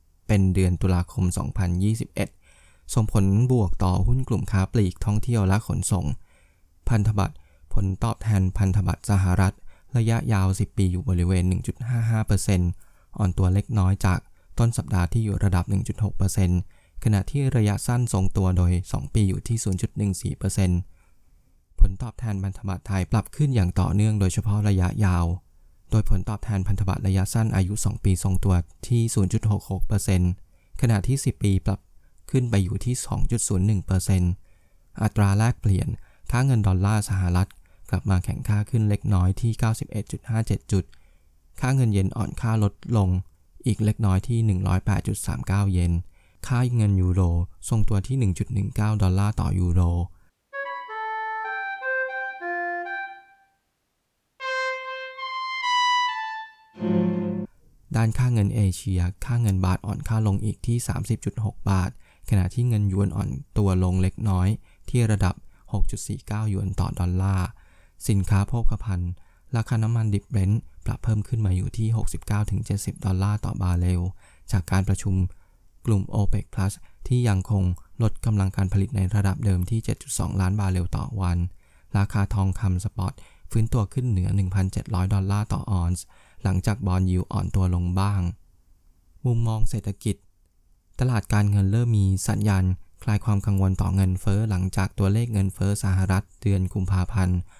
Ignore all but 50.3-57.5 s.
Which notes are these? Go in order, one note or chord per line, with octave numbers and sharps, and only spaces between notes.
C#5
B5
A4
G5
C5
G5
F4
G5
C5
C5
C6
B5
A5
G#2 F3 F#3